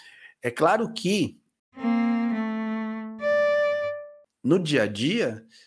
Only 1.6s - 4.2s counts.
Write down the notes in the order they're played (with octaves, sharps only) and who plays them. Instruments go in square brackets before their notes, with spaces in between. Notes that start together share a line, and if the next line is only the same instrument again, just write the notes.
[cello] A#3 C4
A3
D5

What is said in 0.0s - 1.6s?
É claro que,